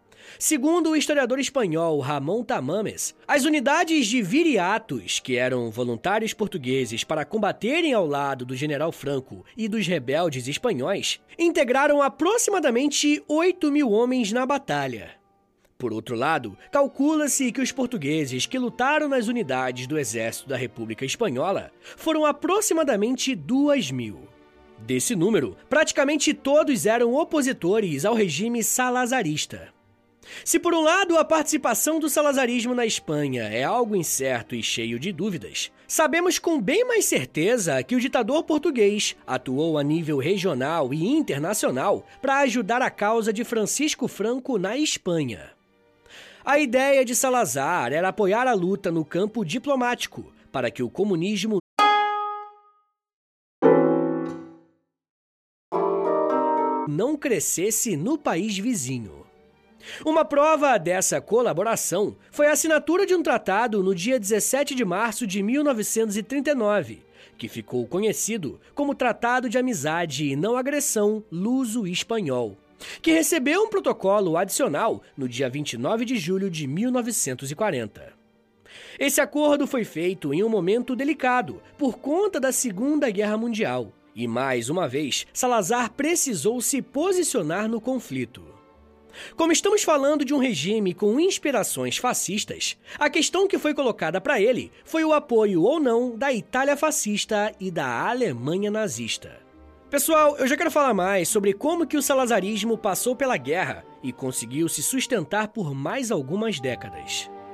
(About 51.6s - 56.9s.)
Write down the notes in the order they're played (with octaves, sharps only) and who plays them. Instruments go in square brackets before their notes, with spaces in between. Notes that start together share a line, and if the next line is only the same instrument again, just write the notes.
[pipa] G#4
[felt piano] E3 C4 C#4 F#4 A4 B4
[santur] F3 G3 A3 E4
D#4 A#4 D5
C4 A#4
A4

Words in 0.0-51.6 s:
Segundo o historiador espanhol Ramon Tamames, as unidades de viriatos, que eram voluntários portugueses para combaterem ao lado do general Franco e dos rebeldes espanhóis, integraram aproximadamente 8 mil homens na batalha. Por outro lado, calcula-se que os portugueses que lutaram nas unidades do exército da República Espanhola foram aproximadamente 2 mil. Desse número, praticamente todos eram opositores ao regime salazarista. Se por um lado a participação do salazarismo na Espanha é algo incerto e cheio de dúvidas, sabemos com bem mais certeza que o ditador português atuou a nível regional e internacional para ajudar a causa de Francisco Franco na Espanha. A ideia de Salazar era apoiar a luta no campo diplomático para que o comunismo